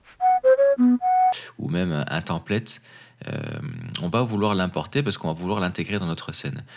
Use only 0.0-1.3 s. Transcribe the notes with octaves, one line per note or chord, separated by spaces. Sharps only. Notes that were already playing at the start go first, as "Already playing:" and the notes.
F#5
C5
C#5
B3
F#5